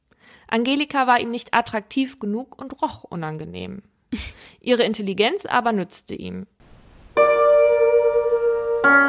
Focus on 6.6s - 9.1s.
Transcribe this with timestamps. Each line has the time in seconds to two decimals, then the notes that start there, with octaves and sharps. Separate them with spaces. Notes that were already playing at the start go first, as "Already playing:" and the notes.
7.17 A#4 D5
8.30 A#4
8.84 C#4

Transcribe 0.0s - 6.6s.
Angelika war ihm nicht attraktiv genug und roch unangenehm. Ihre Intelligenz aber nützte ihm.